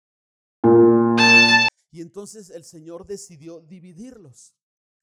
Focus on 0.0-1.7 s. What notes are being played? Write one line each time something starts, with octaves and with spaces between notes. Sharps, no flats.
A#2
A5